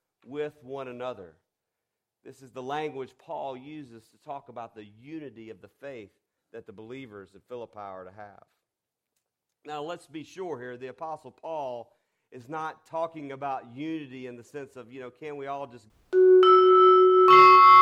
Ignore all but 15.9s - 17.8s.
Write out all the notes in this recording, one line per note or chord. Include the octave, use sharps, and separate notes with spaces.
F#4
E6
C#6 E6 C7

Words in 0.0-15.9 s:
with one another. This is the language Paul uses to talk about the unity of the faith that the believers at Philippi are to have. Now, let's be sure here, the Apostle Paul is not talking about unity in the sense of, you know, can we all just